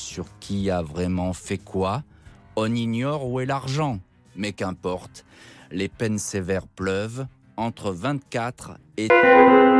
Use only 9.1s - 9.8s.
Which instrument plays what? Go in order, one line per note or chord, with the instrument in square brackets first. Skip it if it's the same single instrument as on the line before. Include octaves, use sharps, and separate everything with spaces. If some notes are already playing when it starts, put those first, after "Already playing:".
Already playing: [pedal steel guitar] F4 [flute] B4
[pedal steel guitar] C4
[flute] G#4
B4
[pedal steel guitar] C4 [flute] G#4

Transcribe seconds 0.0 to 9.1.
sur qui a vraiment fait quoi. On ignore où est l'argent. Mais qu'importe, les peines sévères pleuvent, entre 24 et